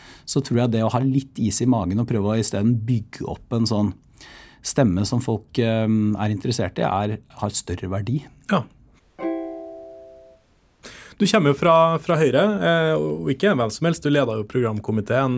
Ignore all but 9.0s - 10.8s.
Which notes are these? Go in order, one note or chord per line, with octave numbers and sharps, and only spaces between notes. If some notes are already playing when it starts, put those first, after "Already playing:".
E4 G4 C5 F#5